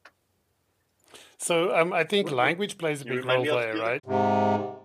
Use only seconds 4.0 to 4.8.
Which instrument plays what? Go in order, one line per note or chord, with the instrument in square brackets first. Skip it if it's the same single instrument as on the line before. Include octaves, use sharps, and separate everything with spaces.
[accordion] G#2 C3